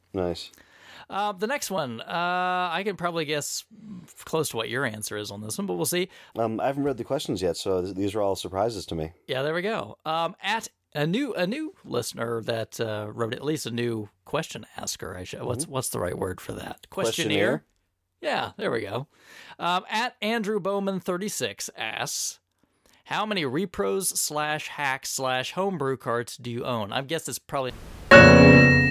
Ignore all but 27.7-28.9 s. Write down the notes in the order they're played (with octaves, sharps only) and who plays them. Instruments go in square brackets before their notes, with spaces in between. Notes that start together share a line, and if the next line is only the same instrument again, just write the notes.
[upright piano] A#1 [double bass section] F2 C#3 B3 [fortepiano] C#5 F#6 [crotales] A#6 E7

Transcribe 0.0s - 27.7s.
Nice. Uh, the next one, uh, I can probably guess close to what your answer is on this one, but we'll see. Um, I haven't read the questions yet, so th- these are all surprises to me. Yeah, there we go. Um, at a new a new listener that uh, wrote at least a new question asker. I should, what's what's the right word for that? Questionnaire? Yeah, there we go. Um, at Andrew Bowman thirty six asks, "How many repros slash hacks slash homebrew carts do you own?" I guess it's probably